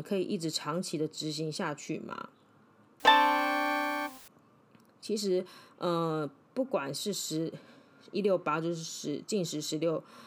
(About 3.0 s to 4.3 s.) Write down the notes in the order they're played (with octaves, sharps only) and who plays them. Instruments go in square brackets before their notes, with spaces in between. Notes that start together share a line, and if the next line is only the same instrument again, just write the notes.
[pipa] C4 A5 [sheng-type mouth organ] D4 G5 C#6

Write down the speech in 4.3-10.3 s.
其实，呃，不管是十一六八，就是十禁食十六，